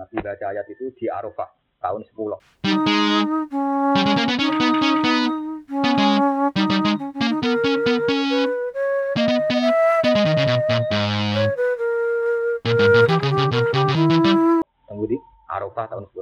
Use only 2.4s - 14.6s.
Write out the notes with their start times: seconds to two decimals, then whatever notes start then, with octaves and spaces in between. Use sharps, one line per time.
2.64 G3 D#4
2.87 G#3
3.51 C#4
3.96 G3
4.06 G#3
4.17 A#3
4.28 B3
4.39 C#4 D#4
4.60 B3
4.82 C#4
5.04 B3
5.70 C#4
5.84 B3
5.98 G#3
6.56 G3 D#4
6.70 G3
6.85 G#3
6.99 C#4
7.14 C#4
7.21 A#3
7.29 D#4
7.43 B3 A#4
7.64 C#4
7.86 B3
8.09 C#4
8.30 B4
8.74 C#5
9.17 A#3 D#5
9.28 B3
9.50 B3 D#5
9.61 E5
10.04 B3 D#5
10.15 G#3
10.26 D#3
10.37 C#3
10.47 B2
10.69 A#2
10.91 G#2
11.34 C#5
11.57 B4
11.78 A#4
12.65 A#2 A#4
12.79 G#2
12.94 A#2
13.08 E3 G4
13.21 C#3 G#4
13.30 G4
13.38 C#3
13.51 B2 A#4
13.74 C#3 G4
13.88 C#3
13.95 D#3 E4
14.10 E3
14.25 G3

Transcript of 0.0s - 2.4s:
Nabi baca ayat itu di Arafah tahun 10.